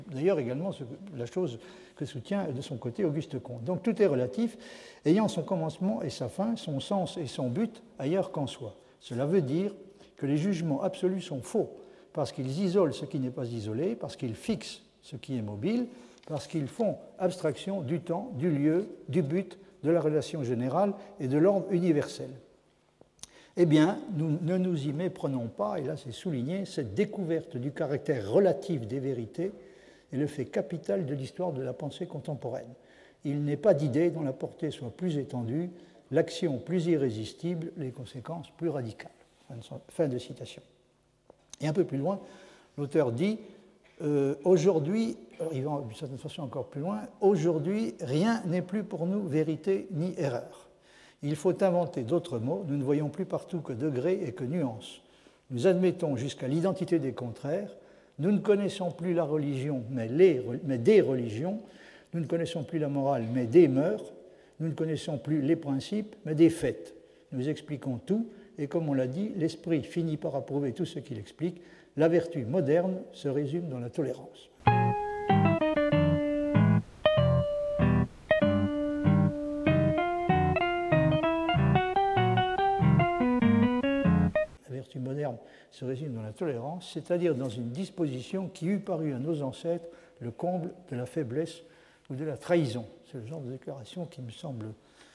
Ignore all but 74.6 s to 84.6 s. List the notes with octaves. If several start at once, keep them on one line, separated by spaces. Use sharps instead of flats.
A#2 F#3 G#4 G#5
G#2 D#3 G3 G4 G5
E4 E5
D#4 D#5
D4 D5
F2 C3 D#3 D4 D5
A2 E3 G#3
D#5
F2 C3 D5
E2 B2 G3
D#5
G2 E3 G#3 D4 D5
G2 D#3 G3
F#2 C#3 E3 G3 D#4 D#5
F4 F5
F2 D3 F3 F#4 F#5
E5
F4 F5
E2 C3 D#3 D#4 D#5
D#5
E4 E5
F5
E2 C#3 E3 G3
F#4 F#5
G4 G5
A#2 F#3 F#4 F#5
F#4 F#5
G4 G5
F2 C3 D#3 G3
F4 F5
B3 B4
G#2 D#3 G#3 A#3 A#4
B3 B4
C#4 C#5
F2 D3 F3 G#3
D#5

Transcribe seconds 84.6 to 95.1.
La vertu moderne se résume dans la tolérance, c'est-à-dire dans une disposition qui eût paru à nos ancêtres le comble de la faiblesse ou de la trahison. C'est le genre de déclaration qui me semble